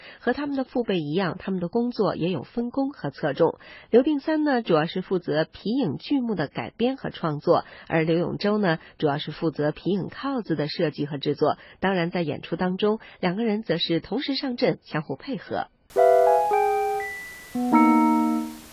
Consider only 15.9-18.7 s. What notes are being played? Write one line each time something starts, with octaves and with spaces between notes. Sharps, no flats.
G4 B4 E5 F5
G#5
G#4 G5
B6
B3
A#3 D#4 A#5 E6 C#7